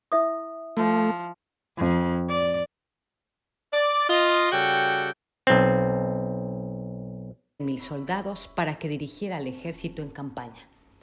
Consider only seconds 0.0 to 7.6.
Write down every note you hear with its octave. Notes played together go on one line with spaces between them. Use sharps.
E4 E5 D#6
F3 A3
F2
D5
D5
F4 D#5
C#3 G3 F#4 G4 A4 G5
B1 C4